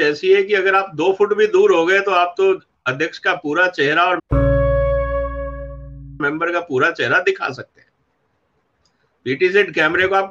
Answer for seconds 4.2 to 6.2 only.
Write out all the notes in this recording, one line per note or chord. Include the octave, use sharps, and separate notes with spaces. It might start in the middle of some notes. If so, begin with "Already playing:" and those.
A#1 C#3 C#5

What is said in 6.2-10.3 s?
मेंबर का पूरा चेहरा दिखा सकते हैं। पीटीजेड कैमरे को आप